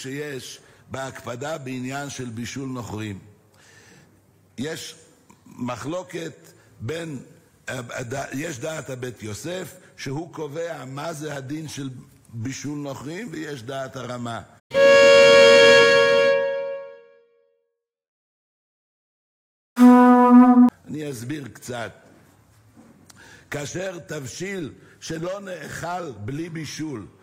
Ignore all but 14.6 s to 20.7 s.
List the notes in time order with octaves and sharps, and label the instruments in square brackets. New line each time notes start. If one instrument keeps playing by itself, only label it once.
[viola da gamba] A#4 C#5
[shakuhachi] B3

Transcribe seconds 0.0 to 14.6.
שיש בהקפדה בעניין של בישול נוכרים. יש מחלוקת בין, יש דעת הבית יוסף, שהוא קובע מה זה הדין של בישול נוכרים, ויש דעת הרמה.